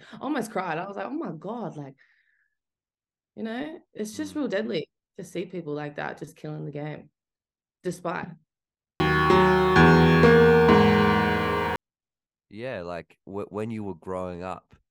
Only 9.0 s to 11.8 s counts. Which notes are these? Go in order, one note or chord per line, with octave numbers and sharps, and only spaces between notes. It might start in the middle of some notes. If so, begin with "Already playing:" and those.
Already playing: D#2 F#3
F#3
E2
A#3
G#2